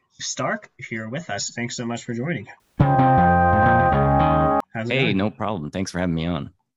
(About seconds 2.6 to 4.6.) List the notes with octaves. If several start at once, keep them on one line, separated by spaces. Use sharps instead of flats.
C#3 C#4 F4 C5 D#5 G5
C3 C4
F2 F3
G#2
A#2
C3
C#2 C#3 G#3 C#4 G#4 D#5 G5
D#2 D#3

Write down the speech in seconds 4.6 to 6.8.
How's hey going? no problem. Thanks for having me on.